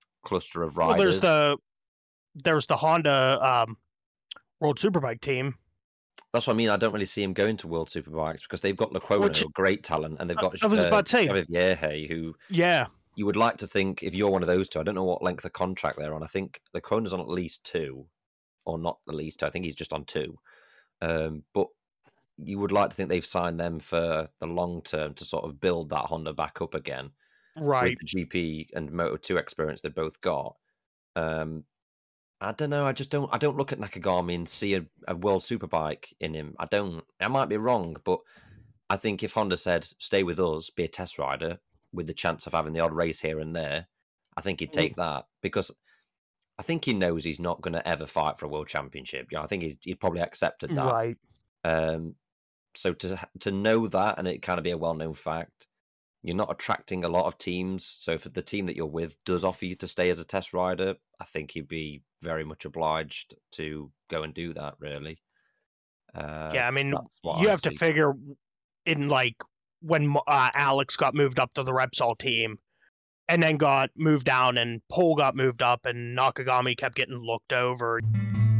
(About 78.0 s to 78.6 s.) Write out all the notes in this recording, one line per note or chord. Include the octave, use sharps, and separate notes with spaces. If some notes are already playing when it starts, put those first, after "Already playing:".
Already playing: A2
G3
A2 A3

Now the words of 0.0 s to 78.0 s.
cluster of well, riders. there's the there's the Honda um, World Superbike team. That's what I mean. I don't really see him going to World Superbikes because they've got Lecuona, Which- a great talent, and they've got I was about to say- Vierge, who Yeah, you would like to think if you're one of those two. I don't know what length of contract they're on. I think Lecuona's on at least two, or not at least two. I think he's just on two. Um, but you would like to think they've signed them for the long term to sort of build that Honda back up again right. with the GP and Moto Two experience they've both got. Um, I don't know. I just don't. I don't look at Nakagami and see a, a world superbike in him. I don't. I might be wrong, but I think if Honda said stay with us, be a test rider with the chance of having the odd race here and there, I think he'd take that because I think he knows he's not going to ever fight for a world championship. Yeah, I think he's, he'd probably accepted that. Right. Um, so to to know that and it kind of be a well known fact, you're not attracting a lot of teams. So if the team that you're with does offer you to stay as a test rider, I think you'd be very much obliged to go and do that. Really. Uh, yeah, I mean, you I have to figure in like when uh, Alex got moved up to the Repsol team and then got moved down and Pol got moved up and Nakagami kept getting looked over.